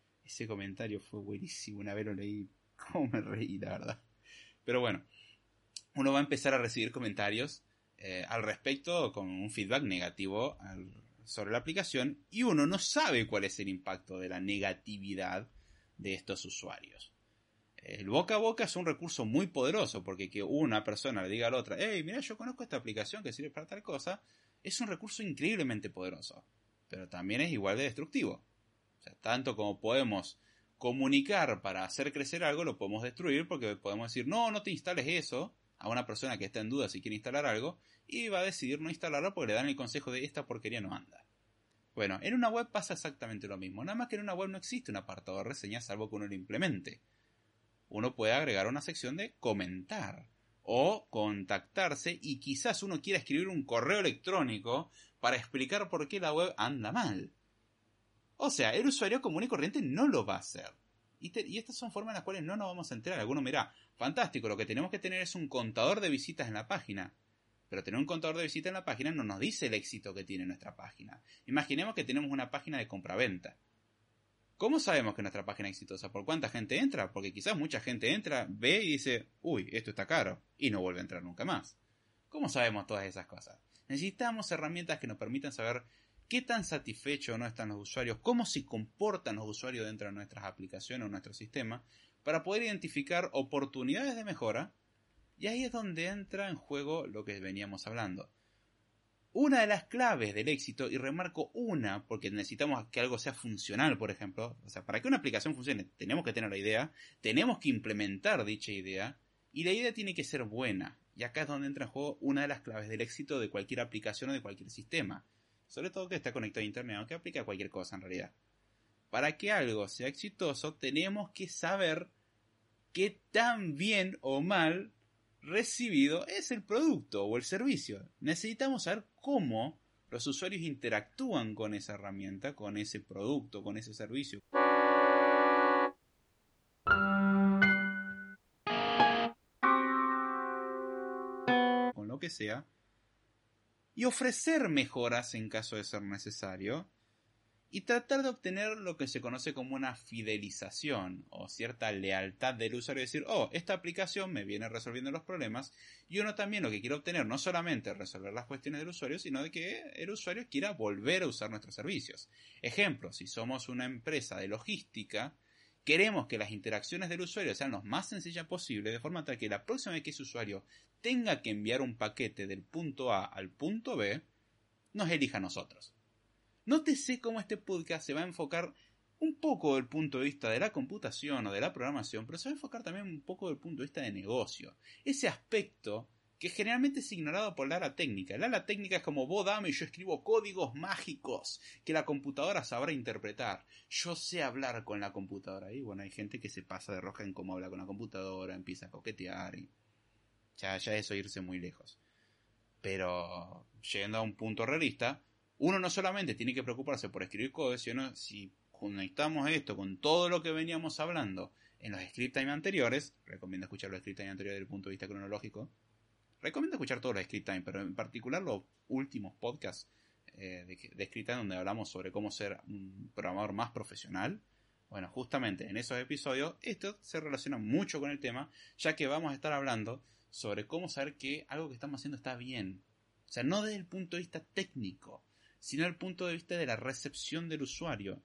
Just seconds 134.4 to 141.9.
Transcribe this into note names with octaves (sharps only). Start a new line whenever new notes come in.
C#4 D4 F#4 B4 C#5 D5
G3 E6 F6
F#6 C7
A#3 G#4
G#5
C4 F#4 G4
B3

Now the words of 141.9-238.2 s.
con lo que sea, y ofrecer mejoras en caso de ser necesario, y tratar de obtener lo que se conoce como una fidelización o cierta lealtad del usuario, decir, oh, esta aplicación me viene resolviendo los problemas y uno también lo que quiere obtener no solamente es resolver las cuestiones del usuario, sino de que el usuario quiera volver a usar nuestros servicios. Ejemplo, si somos una empresa de logística, queremos que las interacciones del usuario sean lo más sencillas posible, de forma tal que la próxima vez que ese usuario tenga que enviar un paquete del punto A al punto B, nos elija a nosotros. Nótese cómo este podcast se va a enfocar un poco del punto de vista de la computación o de la programación, pero se va a enfocar también un poco del punto de vista de negocio. Ese aspecto que generalmente es ignorado por la ala técnica. La ala técnica es como vos dame yo escribo códigos mágicos que la computadora sabrá interpretar. Yo sé hablar con la computadora. Y bueno, hay gente que se pasa de roja en cómo habla con la computadora, empieza a coquetear y ya, ya eso irse muy lejos. Pero llegando a un punto realista, uno no solamente tiene que preocuparse por escribir código, sino si conectamos esto con todo lo que veníamos hablando en los script time anteriores, recomiendo escuchar los script time anteriores desde el punto de vista cronológico, recomiendo escuchar todos los script time, pero en particular los últimos podcasts eh, de, de script time donde hablamos sobre cómo ser un programador más profesional. Bueno, justamente en esos episodios esto se relaciona mucho con el tema, ya que vamos a estar hablando sobre cómo saber que algo que estamos haciendo está bien. O sea, no desde el punto de vista técnico, sino el punto de vista de la recepción del usuario.